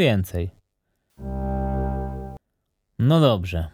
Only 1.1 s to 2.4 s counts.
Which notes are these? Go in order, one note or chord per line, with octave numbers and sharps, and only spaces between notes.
C2 G3